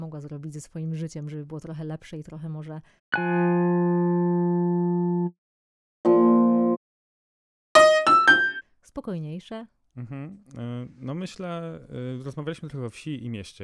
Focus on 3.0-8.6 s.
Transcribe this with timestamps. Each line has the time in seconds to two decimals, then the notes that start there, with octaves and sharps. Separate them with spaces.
3.14 F3 G#5 F#6
6.05 A#2 F3
7.75 D#5
8.07 E6
8.28 G6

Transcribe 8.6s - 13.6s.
spokojniejsze? Mhm. E, no myślę, e, rozmawialiśmy trochę o wsi i mieście.